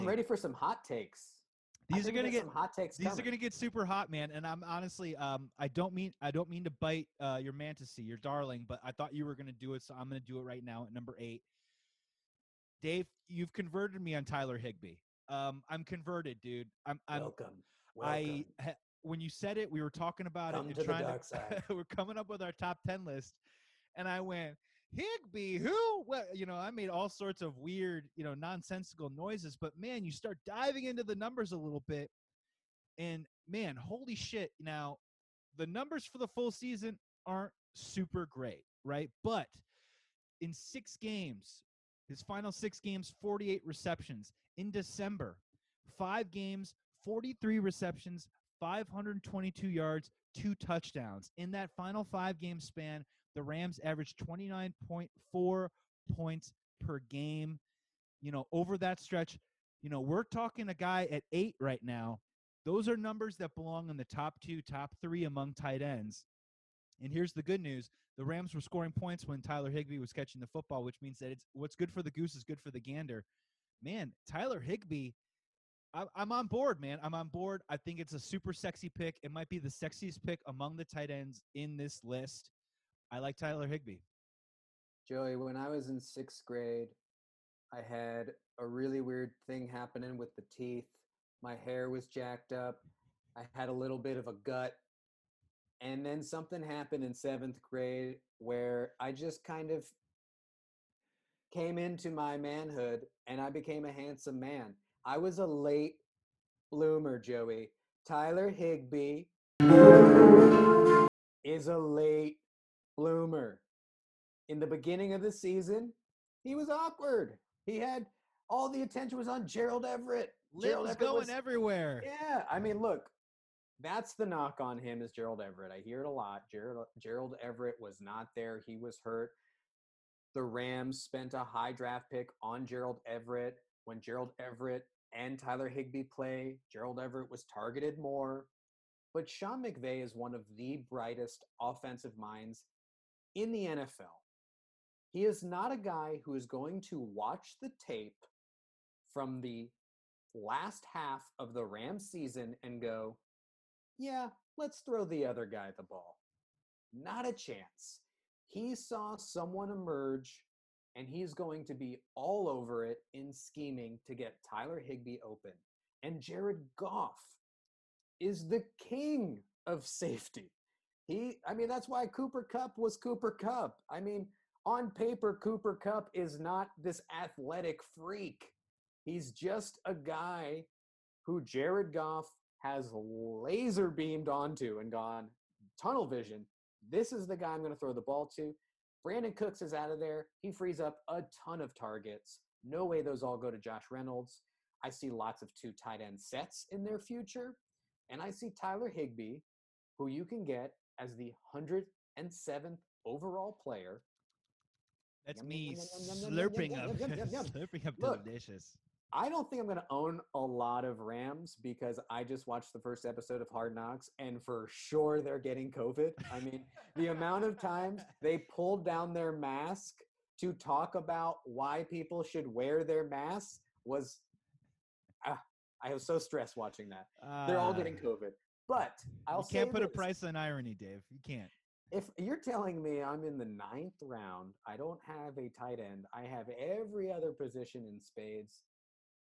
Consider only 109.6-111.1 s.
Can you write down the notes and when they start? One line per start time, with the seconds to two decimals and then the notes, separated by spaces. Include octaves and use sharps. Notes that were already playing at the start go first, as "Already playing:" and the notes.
Already playing: D3
109.69 E3 C5
109.81 G#3
109.92 A3 G#4
110.04 E4
110.15 A3 D#4
110.26 G#3
110.36 A3 F4
110.85 F4